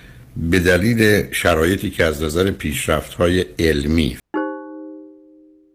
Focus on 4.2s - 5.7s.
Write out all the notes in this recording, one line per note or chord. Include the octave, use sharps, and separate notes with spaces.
D#4 G4 C5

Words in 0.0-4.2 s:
به دلیل شرایطی که از نظر پیشرفت های علمی